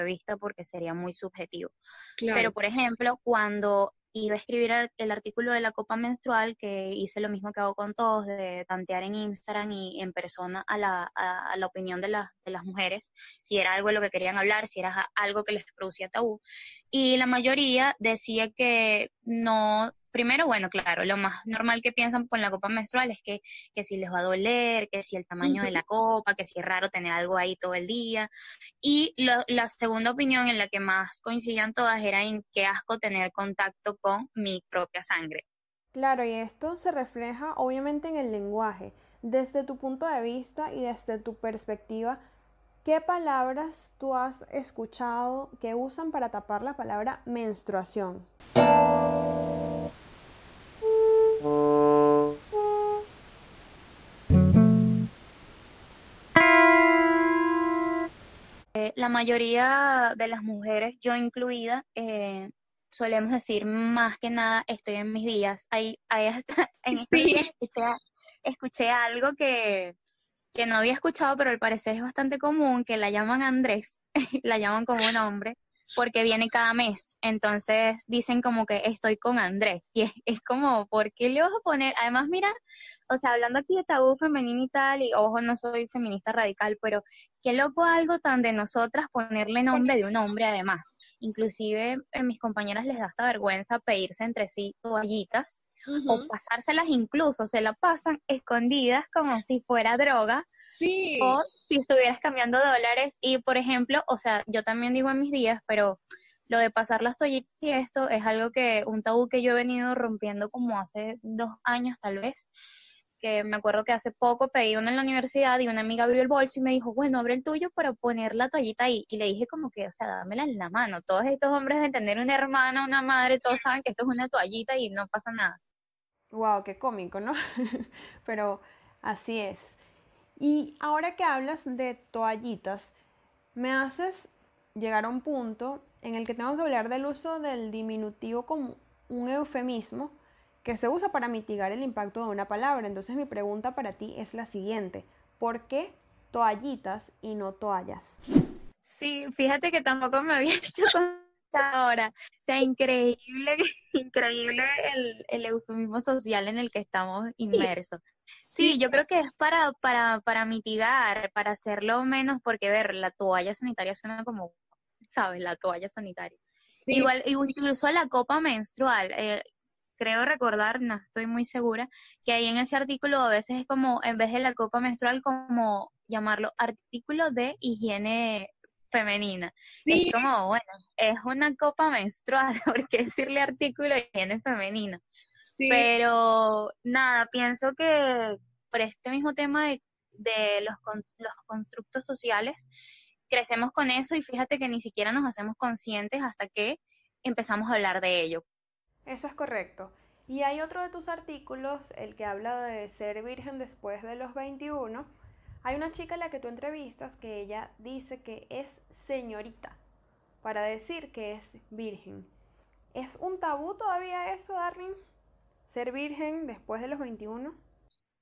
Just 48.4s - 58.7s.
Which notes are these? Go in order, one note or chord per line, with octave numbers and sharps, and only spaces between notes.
E2 A#3 D4 F#5 A5
A4
D3
G#4
F2 D3 F#3
B2 F3 F#3 A3
E4 F4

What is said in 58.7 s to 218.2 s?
Eh, la mayoría de las mujeres, yo incluida, eh, solemos decir más que nada estoy en mis días. Hay, en este escuché, algo que, que no había escuchado, pero al parecer es bastante común, que la llaman Andrés, la llaman como un hombre. Porque viene cada mes. Entonces dicen como que estoy con Andrés. Y es, es, como, ¿por qué le vas a poner? Además, mira, o sea, hablando aquí de tabú femenino y tal, y ojo, no soy feminista radical, pero qué loco algo tan de nosotras ponerle nombre de un hombre además. Inclusive en mis compañeras les da hasta vergüenza pedirse entre sí toallitas o pasárselas incluso, se la pasan escondidas como si fuera droga. Sí. O si estuvieras cambiando dólares y, por ejemplo, o sea, yo también digo en mis días, pero lo de pasar las toallitas y esto es algo que, un tabú que yo he venido rompiendo como hace dos años tal vez, que me acuerdo que hace poco pedí uno en la universidad y una amiga abrió el bolso y me dijo, bueno, abre el tuyo para poner la toallita ahí. Y le dije como que, o sea, dámela en la mano. Todos estos hombres de tener una hermana, una madre, todos saben que esto es una toallita y no pasa nada. Wow, qué cómico, ¿no? Pero así es. Y ahora que hablas de toallitas, me haces llegar a un punto en el que tengo que hablar del uso del diminutivo como un eufemismo que se usa para mitigar el impacto de una palabra. Entonces mi pregunta para ti es la siguiente. ¿Por qué toallitas y no toallas? Sí, fíjate que tampoco me había hecho ahora. O sea, increíble, increíble el, el, eufemismo social en el que estamos inmersos. Sí, yo creo que es para, para, para mitigar, para hacerlo menos, porque ver, la toalla sanitaria suena como, ¿sabes? La toalla sanitaria. Igual, incluso la copa menstrual, eh, creo recordar, no estoy muy segura, que ahí en ese artículo a veces es como, en vez de la copa menstrual, como llamarlo artículo de higiene femenina. Es como, bueno, es una copa menstrual, porque decirle artículo de higiene femenina. Pero nada, pienso que por este mismo tema de, de los, los constructos sociales, crecemos con eso y fíjate que ni siquiera nos hacemos conscientes hasta que empezamos a hablar de ello. Eso es correcto. Y hay otro de tus artículos, el que habla de ser virgen después de los 21. Hay una chica a la que tú entrevistas que ella dice que es señorita para decir que es virgen. ¿Es un tabú todavía eso, Darling? ¿Ser virgen después de los 21?